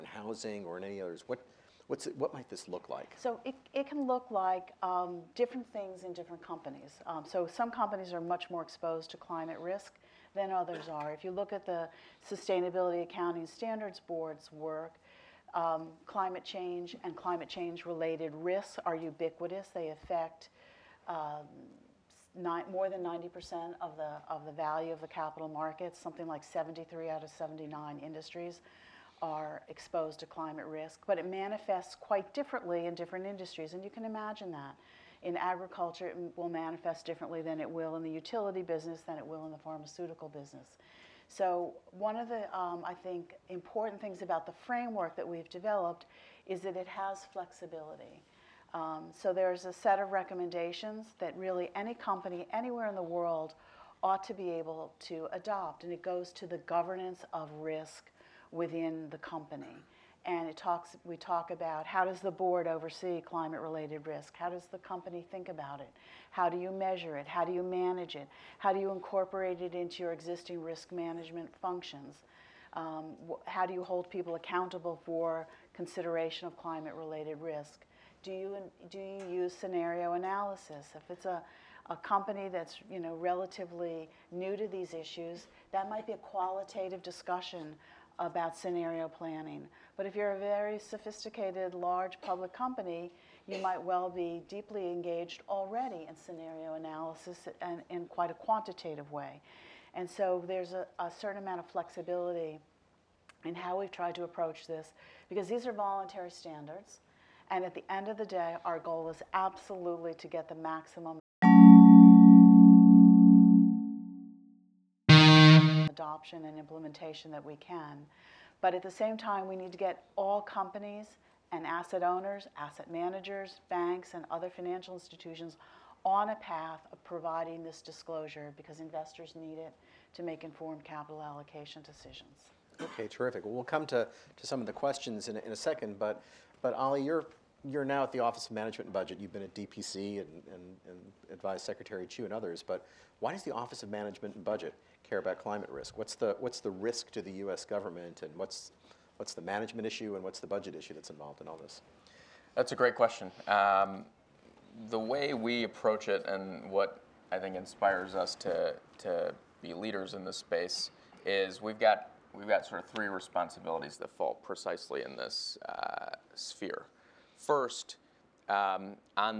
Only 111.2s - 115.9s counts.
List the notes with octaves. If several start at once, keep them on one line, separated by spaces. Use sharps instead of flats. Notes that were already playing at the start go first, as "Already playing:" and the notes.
F#3 A3 C#4
D#3